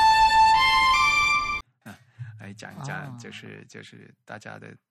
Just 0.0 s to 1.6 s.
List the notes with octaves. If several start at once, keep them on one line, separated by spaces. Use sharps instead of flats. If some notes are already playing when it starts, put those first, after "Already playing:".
Already playing: A5
C6
D6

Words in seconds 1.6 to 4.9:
啊，来讲一讲啊就是、就是大家的